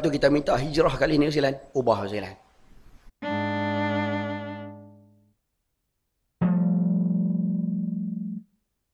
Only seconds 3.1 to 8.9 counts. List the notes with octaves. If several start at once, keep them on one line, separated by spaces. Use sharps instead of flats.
G#2 D4
F3 G3 A3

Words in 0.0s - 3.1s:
tu kita minta hijrah kali ni silan. Ubah silan.